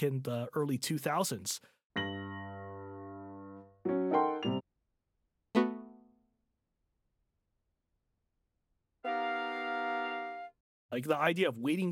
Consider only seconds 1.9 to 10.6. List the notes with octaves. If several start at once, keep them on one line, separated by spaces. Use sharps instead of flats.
G2 A#6 F#7
F#3 C#4
D#4 A4 A#4 F#5 G5 C6
C3 G3 F7
A3 B3 F#4
B3 D#4 G4 A#4 F5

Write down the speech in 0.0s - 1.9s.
in the early 2000s.